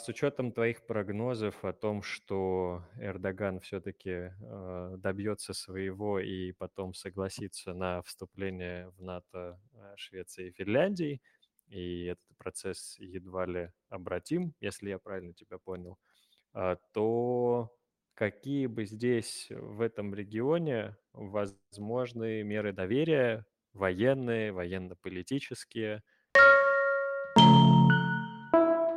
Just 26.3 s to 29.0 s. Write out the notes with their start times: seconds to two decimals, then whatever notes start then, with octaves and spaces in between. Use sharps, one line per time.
26.35 C#5 F6 A#6
27.36 C#3 F3 A3 A#5 G7
27.90 F#6
28.54 E4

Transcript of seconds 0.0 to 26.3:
с учетом твоих прогнозов о том, что Эрдоган все-таки а, добьется своего и потом согласится на вступление в НАТО Швеции и Финляндии, и этот процесс едва ли обратим, если я правильно тебя понял, то какие бы здесь, в этом регионе, возможны меры доверия, военные, военно-политические,